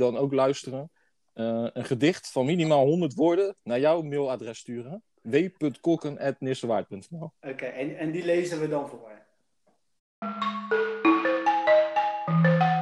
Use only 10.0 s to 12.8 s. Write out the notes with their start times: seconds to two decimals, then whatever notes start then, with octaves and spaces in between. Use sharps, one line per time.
10.22 G#3
10.42 C#6
10.71 A4
11.05 E4
11.25 C5
11.46 G#5
11.67 D#5
11.96 G#5
12.28 E3
12.45 C5
12.61 F#5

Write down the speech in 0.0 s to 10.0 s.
dan ook luisteren, eh, een gedicht van minimaal 100 woorden naar jouw mailadres sturen. w.kokken.nissewaard.nl oké, en, en die lezen we dan voor.